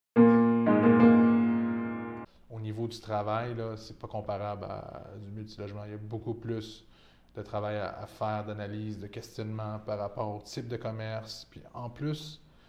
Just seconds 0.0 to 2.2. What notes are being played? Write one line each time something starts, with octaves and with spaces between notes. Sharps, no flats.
A#2 A#3
G#2 G#3
A#2 A#3
A#2 A#3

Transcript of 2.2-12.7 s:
au niveau du travail, c'est pas comparable à, du multilogement. Il y a beaucoup plus de travail à, faire, d'analyse, de questionnement par rapport au type de commerce. Puis en plus,